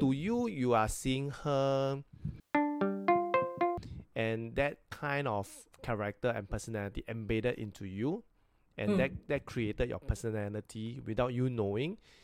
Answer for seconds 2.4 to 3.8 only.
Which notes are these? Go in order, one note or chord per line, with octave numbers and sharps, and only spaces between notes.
D4
G3
F4
C5
F4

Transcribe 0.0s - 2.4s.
to you, you are seeing her,